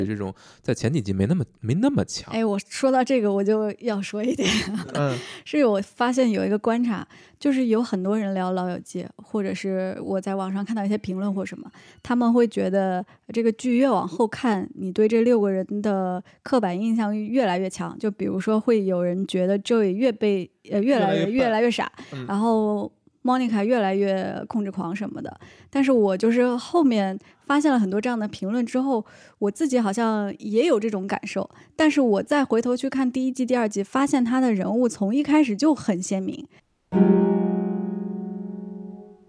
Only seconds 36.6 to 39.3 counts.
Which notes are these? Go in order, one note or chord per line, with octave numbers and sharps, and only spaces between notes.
F#3 G#3 F4 G4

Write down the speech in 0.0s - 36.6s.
欲这种，在前几集没那么没那么强。哎，我说到这个，我就要说一点，嗯，是我发现有一个观察，就是有很多人聊《老友记》，或者是我在网上看到一些评论或什么，他们会觉得这个剧越往后看，你对这六个人的刻板印象越来越强。就比如说，会有人觉得 Joey 越被呃越来越越来越笨越来越傻，嗯。然后 Monica 越来越控制狂什么的。但是我就是后面发现了很多这样的评论之后，我自己好像也有这种感受。但是我再回头去看第一季、第二季，发现他的人物从一开始就很鲜明。